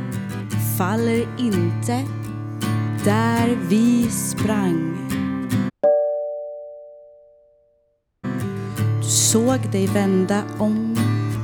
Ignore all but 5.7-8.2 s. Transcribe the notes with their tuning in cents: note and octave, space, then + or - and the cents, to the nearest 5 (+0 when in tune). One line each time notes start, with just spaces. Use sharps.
A#4 -15 D5 +0 F#5 +40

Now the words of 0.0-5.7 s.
Faller inte där vi sprang.